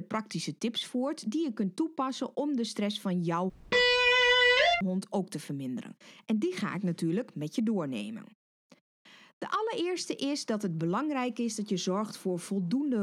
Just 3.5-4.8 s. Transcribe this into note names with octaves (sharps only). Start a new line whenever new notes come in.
B4
F5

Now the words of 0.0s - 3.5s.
praktische tips voort die je kunt toepassen om de stress van jouw